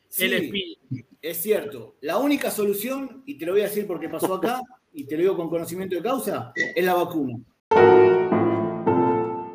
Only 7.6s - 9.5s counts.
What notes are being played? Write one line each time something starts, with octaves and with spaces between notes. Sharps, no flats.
A4
A1 A2 F3 F#4 A#4
A1 A2 F3
C2 A#2 F3 A4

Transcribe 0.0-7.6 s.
el espíritu. Es cierto. La única solución, y te lo voy a decir porque pasó acá, y te lo digo con conocimiento de causa, es la vacuna.